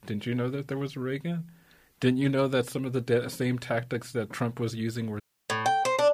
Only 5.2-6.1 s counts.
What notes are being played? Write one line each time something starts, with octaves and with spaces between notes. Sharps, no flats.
A2
G5
C5
D4